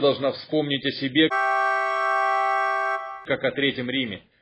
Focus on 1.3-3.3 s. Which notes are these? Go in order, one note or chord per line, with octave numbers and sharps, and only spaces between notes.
G4 E5 G5 C#6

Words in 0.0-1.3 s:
должна вспомнить о себе,